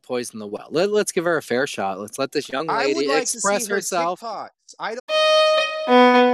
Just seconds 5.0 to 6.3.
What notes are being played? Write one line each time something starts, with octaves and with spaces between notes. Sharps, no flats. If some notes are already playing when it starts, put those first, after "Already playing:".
D#5
B3